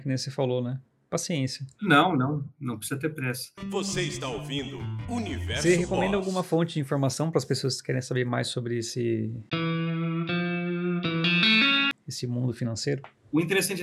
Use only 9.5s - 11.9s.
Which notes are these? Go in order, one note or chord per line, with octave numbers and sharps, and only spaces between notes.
E3
F3
E3
F3
A3
C#4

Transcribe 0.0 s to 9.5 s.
Que nem você falou, né? Paciência. Não, não, não precisa ter pressa. Você está ouvindo Universo Você recomenda Boss. alguma fonte de informação para as pessoas que querem saber mais sobre esse,